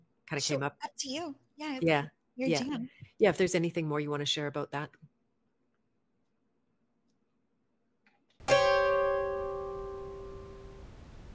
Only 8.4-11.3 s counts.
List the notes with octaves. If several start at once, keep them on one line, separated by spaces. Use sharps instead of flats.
G4 C5 C#5